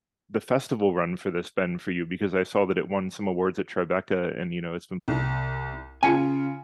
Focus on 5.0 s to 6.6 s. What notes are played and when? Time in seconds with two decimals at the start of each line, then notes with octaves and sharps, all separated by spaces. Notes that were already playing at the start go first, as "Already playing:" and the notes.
5.08 C2
6.03 C#3 F4 G#5 C#7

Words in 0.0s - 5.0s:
the festival run for this been for you? Because I saw that it won some awards at Tribeca and you know it's been